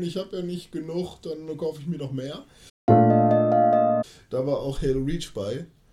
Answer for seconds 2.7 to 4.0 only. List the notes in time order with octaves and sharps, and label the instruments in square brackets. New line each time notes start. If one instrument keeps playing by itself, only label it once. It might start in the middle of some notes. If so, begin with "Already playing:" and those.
[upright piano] A#2 A3 D4 F4 A4 [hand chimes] F5
[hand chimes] D#5
D#5
F5
D#5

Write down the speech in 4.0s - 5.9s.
Da war auch Halo Reach bei.